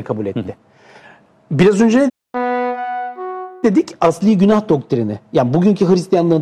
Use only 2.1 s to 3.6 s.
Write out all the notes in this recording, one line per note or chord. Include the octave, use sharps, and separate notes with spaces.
B3
F#5
F#4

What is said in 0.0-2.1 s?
kabul etti. Biraz önce ne